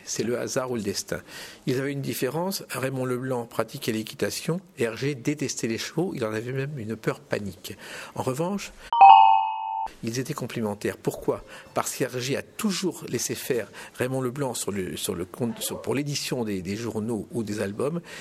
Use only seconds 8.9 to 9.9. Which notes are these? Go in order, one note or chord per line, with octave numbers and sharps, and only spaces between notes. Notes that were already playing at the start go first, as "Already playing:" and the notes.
A#5
G5
A5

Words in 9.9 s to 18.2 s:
ils étaient complémentaires. Pourquoi? Parce qu'Hergé a toujours laissé faire Raymond Leblanc sur le, sur pour l'édition des, journaux ou des albums,